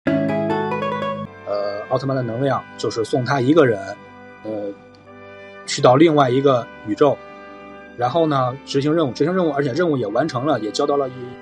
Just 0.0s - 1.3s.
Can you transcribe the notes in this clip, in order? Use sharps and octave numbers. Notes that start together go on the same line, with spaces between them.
G#2 D#3 C#4 E4
E4 G#4
F#4 A4
B4
C#5
B4
C#5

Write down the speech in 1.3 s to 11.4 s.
呃奥特曼的能量，就是送他一个人，呃去到另外一个宇宙。然后呢，执行任务，执行任务，而且任务也完成了，也交到了一